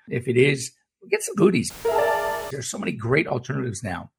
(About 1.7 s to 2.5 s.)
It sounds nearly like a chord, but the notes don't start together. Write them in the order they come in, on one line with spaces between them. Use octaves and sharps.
A#4 E5 G#4 A5 D5